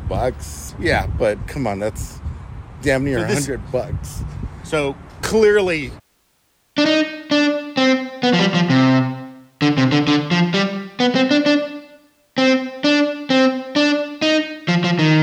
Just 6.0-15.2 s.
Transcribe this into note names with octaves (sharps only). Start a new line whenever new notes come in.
D4
D#4
D4
C4
B3
F3
G3
F3
C3
D3
C3
D3
D3
F3
G3
B3
C4
D4
D4
C4
D4
C4
D4
D#4
F3
F3
D#3